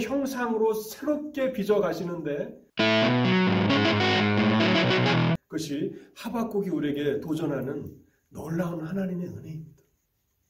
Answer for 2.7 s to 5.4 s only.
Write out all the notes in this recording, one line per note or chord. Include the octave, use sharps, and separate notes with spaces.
A3 E4
B2
F#3
G#2
G#3 C#4
E4
G#2
F#4
G#3
A2
F#3 E4
E4
B2
F#4
E3 G#4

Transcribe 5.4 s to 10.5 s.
그것이 하박국이 우리에게 도전하는 놀라운 하나님의 은혜입니다.